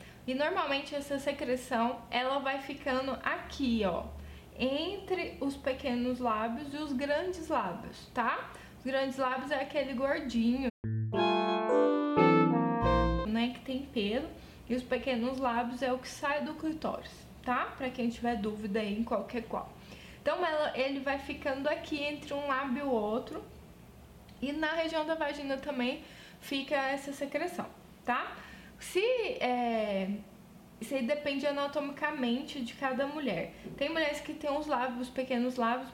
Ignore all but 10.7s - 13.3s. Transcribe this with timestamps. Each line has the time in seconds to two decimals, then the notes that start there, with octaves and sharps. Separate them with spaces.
10.84 A2
11.14 G3 A3 F4 G#5
11.69 D4 G4 B4
12.17 E3 F#3 C4 A4
12.52 A#3
12.82 A#1 E3 C5